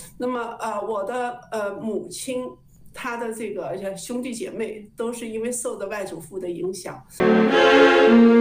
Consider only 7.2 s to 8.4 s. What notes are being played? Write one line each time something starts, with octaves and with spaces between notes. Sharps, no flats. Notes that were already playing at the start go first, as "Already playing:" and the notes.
Already playing: D3 F#3 A3 C4
C#4 F4 A4 C5
A#3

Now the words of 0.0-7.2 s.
那么呃，我的呃母亲。他的这个兄弟姐妹都是因为受的外祖父的影响，